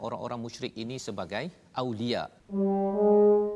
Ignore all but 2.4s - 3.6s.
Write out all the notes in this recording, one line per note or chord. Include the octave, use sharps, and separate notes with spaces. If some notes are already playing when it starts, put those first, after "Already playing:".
G3
G#3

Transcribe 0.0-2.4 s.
orang-orang musyrik ini sebagai aulia